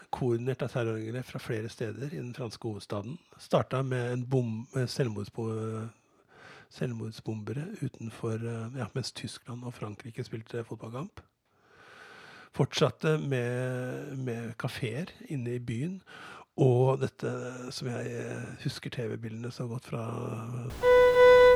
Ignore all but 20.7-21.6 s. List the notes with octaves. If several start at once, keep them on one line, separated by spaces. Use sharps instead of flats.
B4
B4